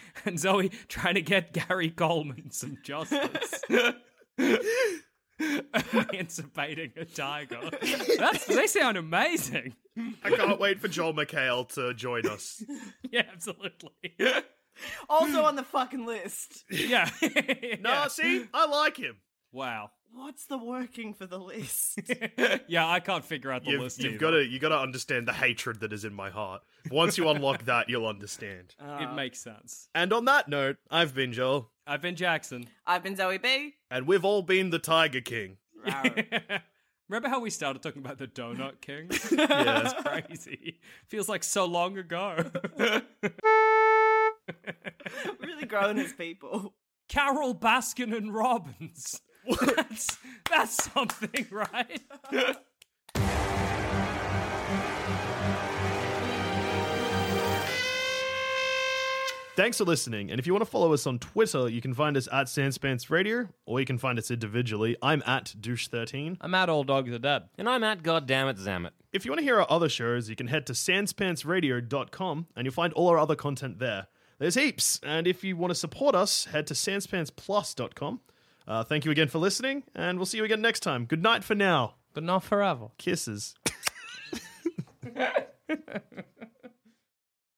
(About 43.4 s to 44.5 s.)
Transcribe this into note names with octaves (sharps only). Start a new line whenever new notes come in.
A4